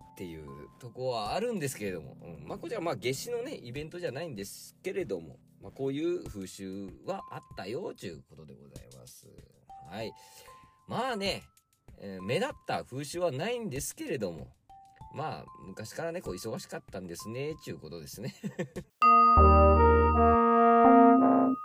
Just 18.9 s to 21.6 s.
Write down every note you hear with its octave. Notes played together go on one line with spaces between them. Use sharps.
A#3 D#6
D#2 G3
A#1 A#4
A#3
C4
C#2 A#2 F3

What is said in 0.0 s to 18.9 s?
っていうとこはあるんですけれども、うん。まあ、こちらまあ夏至のね、イベントじゃないんですけれども、まあ、こういう風習はあったよ、ということでございます。はい。まあね、えー、目立った風習はないんですけれども、まあ、昔からね、こう、忙しかったんですね、ちゅうことですね。